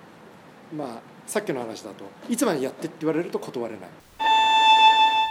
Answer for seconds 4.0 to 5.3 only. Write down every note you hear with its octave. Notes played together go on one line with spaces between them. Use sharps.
A5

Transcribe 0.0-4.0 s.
まあさっきの話だといつまでやってって言われると断れない。